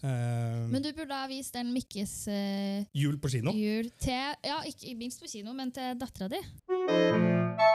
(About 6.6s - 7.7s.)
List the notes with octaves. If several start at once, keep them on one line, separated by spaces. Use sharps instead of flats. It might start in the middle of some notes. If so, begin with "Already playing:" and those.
F#4
F3 D4 E4 A4 C5 D#5
A#2 F3 A3
E5 A5 C#6